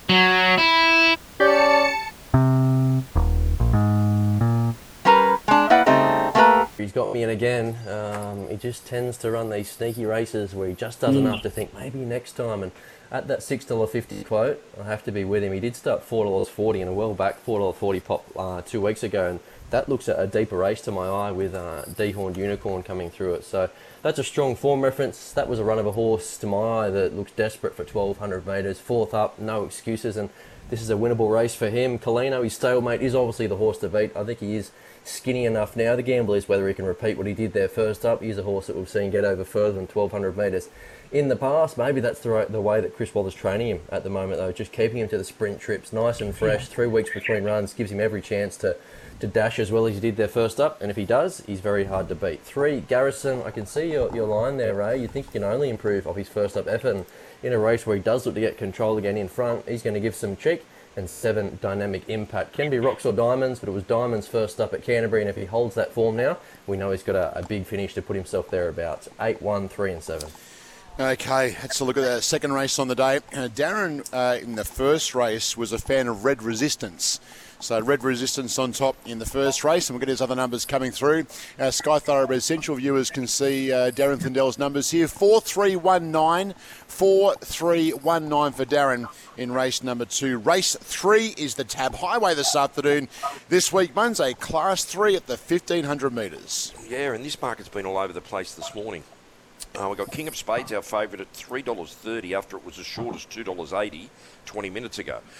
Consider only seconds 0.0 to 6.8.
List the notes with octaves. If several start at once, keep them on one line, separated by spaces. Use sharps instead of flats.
F#3
E4
C#4 G4 D5 A5 C#7
C3
D#1
A#1
G#2
A#2
G3 C#4 A#4 B4 A#5
G#3 D4
A#3 E4 B4 D5 F#5
C#3 G3 A3 C4 D#4
A3 A#3 D4 G4 B4 A#5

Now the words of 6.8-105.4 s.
He's got me in again. Um, he just tends to run these sneaky races where he just does enough to think maybe next time. And at that six dollar fifty quote, I have to be with him. He did start four dollars forty and a well back four dollar forty pop uh, two weeks ago, and that looks a deeper race to my eye with uh, Dehorned Unicorn coming through it. So that's a strong form reference. That was a run of a horse to my eye that looks desperate for twelve hundred metres, fourth up, no excuses, and this is a winnable race for him. Colino, his stalemate, is obviously the horse to beat. I think he is skinny enough now. The gamble is whether he can repeat what he did there first up. He's a horse that we've seen get over further than 1200 metres in the past. Maybe that's the, right, the way that Chris Waller's training him at the moment, though. Just keeping him to the sprint trips, nice and fresh. Three weeks between runs gives him every chance to, to dash as well as he did there first up. And if he does, he's very hard to beat. Three, Garrison. I can see your, your line there, Ray. You think he can only improve off his first up effort. And in a race where he does look to get control again in front, he's going to give some cheek and seven dynamic impact. Can be rocks or diamonds, but it was diamonds first up at Canterbury, and if he holds that form now, we know he's got a, a big finish to put himself there. thereabouts. Eight, one, three, and seven. Okay, let's look at the second race on the day. Uh, Darren, uh, in the first race, was a fan of Red Resistance. So Red Resistance on top in the first race, and we'll get his other numbers coming through. Uh, Sky Thoroughbred Central viewers can see uh, Darren Flindell's numbers here: four three one nine, four three one nine for Darren in race number two. Race three is the Tab Highway this afternoon. This week, Monday, Class Three at the fifteen hundred metres. Yeah, and this market's been all over the place this morning. Uh, we've got King of Spades, our favourite, at $3.30 after it was as short as $2.80 20 minutes ago.